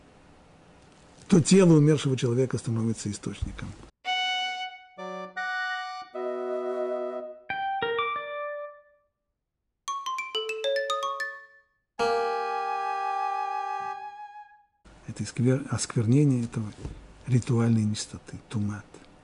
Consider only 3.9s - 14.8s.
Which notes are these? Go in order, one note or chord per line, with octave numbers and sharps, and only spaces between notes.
F#5
F#3 D5 D6
F#5 D6 F#6 A#6
B3 F#4 D#5 E5
G5
A#4
D6
D5
C#6
C6
D7
A4
E7
C#5
A6
D#6
C#6
A6
A#3 G4 G#5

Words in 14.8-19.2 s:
этой сквер... осквернения этого ритуальной нечистоты, тумат,